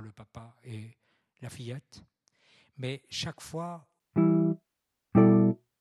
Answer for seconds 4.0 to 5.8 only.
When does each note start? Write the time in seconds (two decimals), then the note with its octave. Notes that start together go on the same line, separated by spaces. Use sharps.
4.16 E3 G3 E4
5.15 B2 G3 E4 A4 D5